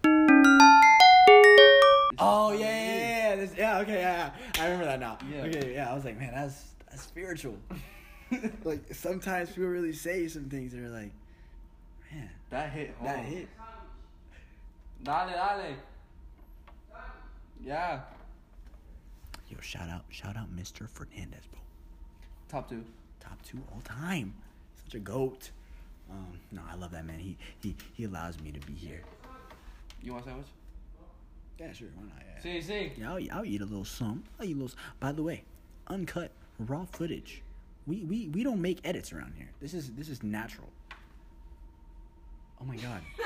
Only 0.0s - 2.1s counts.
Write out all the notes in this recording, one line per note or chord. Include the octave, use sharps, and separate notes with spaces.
D#4
C#4
F6
A5
C7
F#5
G#4
A#6
C#5
D6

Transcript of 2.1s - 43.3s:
It's Oh just yeah, yeah, yeah, yeah. This, yeah, okay, yeah, yeah. I remember that now. Yeah. Okay, yeah. I was like, man, that's that's spiritual. like sometimes people really say some things that are like, man, That hit home. that hit. Dale, dale. Yeah. Yo, shout out, shout out, Mr. Fernandez, bro. Top two. Top two all time. Such a goat. Um, no, I love that man. He he he allows me to be here. You want a sandwich? Yeah, sure. Why not? Yeah. See, see. Yeah, I'll, I'll eat a little some. I'll eat a little. By the way, uncut raw footage. We, we we don't make edits around here. This is this is natural. Oh my god,